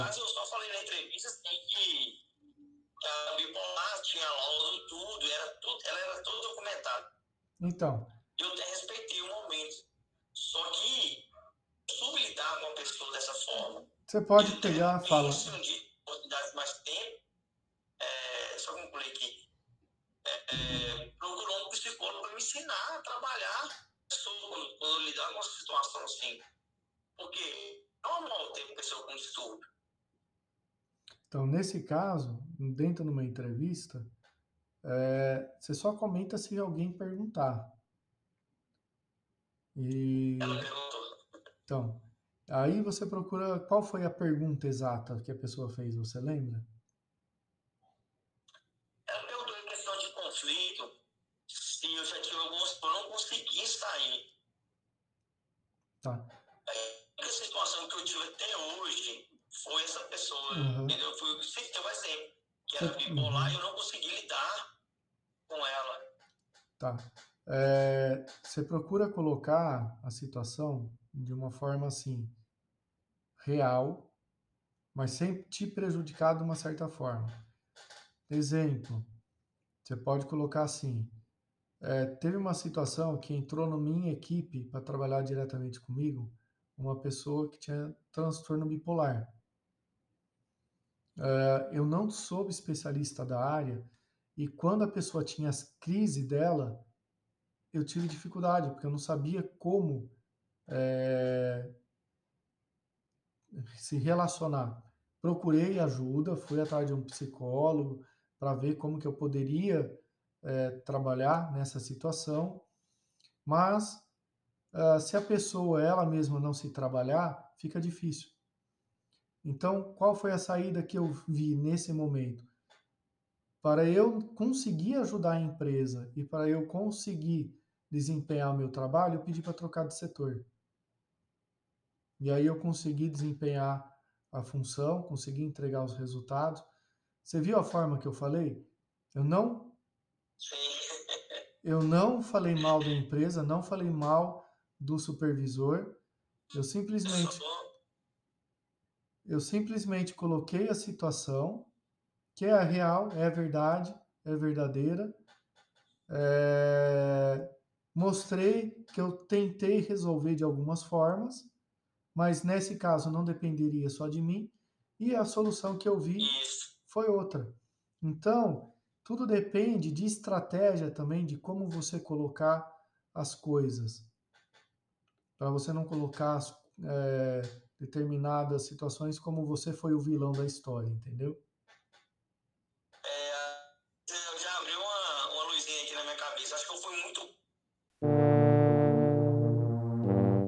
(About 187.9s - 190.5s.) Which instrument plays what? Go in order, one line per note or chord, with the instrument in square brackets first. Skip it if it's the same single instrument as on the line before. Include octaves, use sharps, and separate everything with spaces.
[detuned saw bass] A#2 [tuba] D3
[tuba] G2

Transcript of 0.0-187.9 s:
caso, eu só falei na entrevista Então, eu até respeitei o momento. Só que eu soube lidar com a pessoa dessa forma. você pode pegar e falar. Se um dia oportunidade mais tempo, é, só concluir aqui, é, é, procurou um psicólogo para me ensinar a trabalhar sobre quando, eu lidar com uma situação assim. Porque é normal ter pessoa com distúrbio. Então, nesse caso, dentro de uma entrevista, é, você só comenta se alguém perguntar. E Ela perguntou. então, aí você procura qual foi a pergunta exata que a pessoa fez, você lembra? Ela perguntou em questão de conflito, se eu já tive alguns, eu não consegui sair. Tá. A única situação que eu tive até hoje foi essa pessoa, Uhum. entendeu? Foi sempre teu exemplo, que era bipolar uhum. e eu não consegui lidar com ela. Tá. É, você procura colocar a situação de uma forma assim, real, mas sem te prejudicar de uma certa forma. Exemplo, você pode colocar assim: É, teve uma situação que entrou na minha equipe para trabalhar diretamente comigo, uma pessoa que tinha transtorno bipolar. É, eu não sou especialista da área e quando a pessoa tinha as crises dela, eu tive dificuldade, porque eu não sabia como é, se relacionar. Procurei ajuda, fui atrás de um psicólogo para ver como que eu poderia é, trabalhar nessa situação, mas uh, se a pessoa ela mesma não se trabalhar, fica difícil. Então, qual foi a saída que eu vi nesse momento? Para eu conseguir ajudar a empresa e para eu conseguir desempenhar o meu trabalho, eu pedi para trocar de setor. E aí eu consegui desempenhar a função, consegui entregar os resultados. Você viu a forma que eu falei? Eu não Eu não falei mal da empresa, não falei mal do supervisor. Eu simplesmente eu simplesmente coloquei a situação que é real, é verdade, é verdadeira. É, mostrei que eu tentei resolver de algumas formas, mas nesse caso não dependeria só de mim, e a solução que eu vi foi outra. Então, tudo depende de estratégia também, de como você colocar as coisas. Para você não colocar é, determinadas situações como você foi o vilão da história, entendeu?